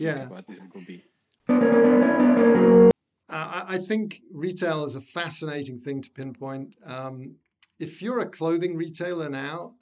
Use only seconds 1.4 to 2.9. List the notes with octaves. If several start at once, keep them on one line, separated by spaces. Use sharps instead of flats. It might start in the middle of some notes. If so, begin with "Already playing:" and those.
B3 D4
A#3 C#4
A#3 C#4
B3 D4
C#4 E4
B3 D4
A#3 C#4
F#3 A#3